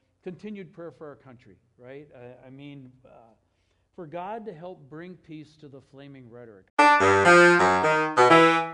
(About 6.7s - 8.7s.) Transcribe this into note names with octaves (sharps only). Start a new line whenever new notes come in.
D4
G2
F3
F#2
D#3
B2
E3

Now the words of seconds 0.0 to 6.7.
continued prayer for our country, right? I, I mean, uh, for God to help bring peace to the flaming rhetoric.